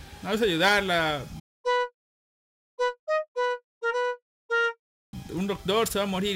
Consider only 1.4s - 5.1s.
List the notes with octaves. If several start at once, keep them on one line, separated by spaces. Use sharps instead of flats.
B4
B4
D#5
B4
A#4
B4
A#4